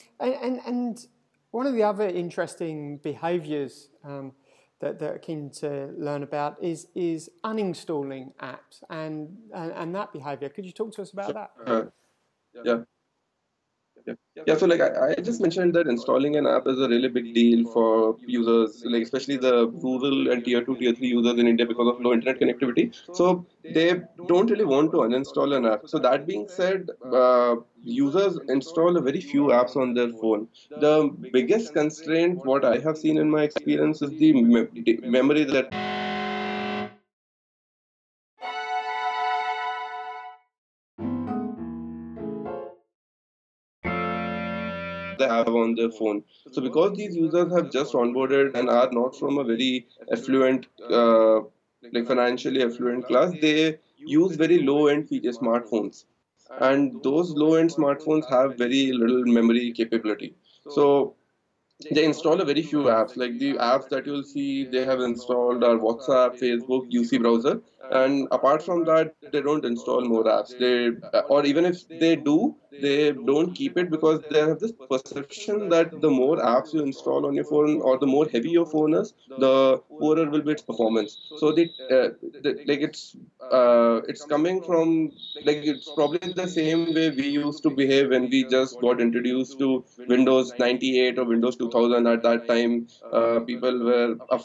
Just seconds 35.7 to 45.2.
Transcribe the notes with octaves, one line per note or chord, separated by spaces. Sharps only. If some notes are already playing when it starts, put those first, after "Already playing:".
G#3 F#4
A4 F#5 B5
G2 E3 G3 B3 C4
G#2 C#3 A3 B3 F#5 D#6
D#2 E3
C#3 E3 A3
F4 G#4 A4 C5 C#5 F5
F2 G3 A3 F4 A4 C#5 F5 E6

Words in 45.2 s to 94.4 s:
they have on their phone. So because these users have just onboarded and are not from a very affluent uh, like financially affluent class, they use very low end feature smartphones. And those low end smartphones have very little memory capability. So they install a very few apps. Like the apps that you'll see they have installed are WhatsApp, Facebook, UC browser, and apart from that, they don't install more apps. They or even if they do, they don't keep it because they have this perception that the more apps you install on your phone or the more heavy your phone is, the poorer will be its performance. So they, uh, the, like it's uh, it's coming from like it's probably the same way we used to behave when we just got introduced to Windows 98 or Windows 2000. At that time, uh, people were